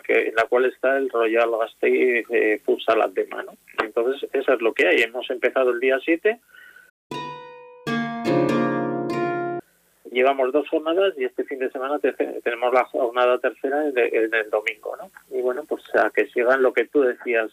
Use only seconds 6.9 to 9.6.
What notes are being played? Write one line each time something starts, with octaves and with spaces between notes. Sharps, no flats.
B4 A#5
A#3 G#5 C6 C#6
C#3 F3 D4 D#4
A#3 F4 A#4
F4 A#4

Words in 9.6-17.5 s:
llevamos dos jornadas y este fin de semana tenemos la jornada tercera en el, domingo, ¿no? Y bueno, pues a que sigan lo que tú decías.